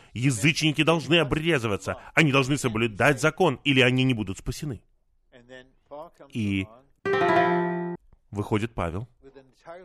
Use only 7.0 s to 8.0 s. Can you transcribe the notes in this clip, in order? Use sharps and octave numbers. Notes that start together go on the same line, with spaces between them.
G4
C4
F3
E4
F3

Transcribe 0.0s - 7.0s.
Язычники должны обрезываться. Они должны соблюдать закон, или они не будут спасены. И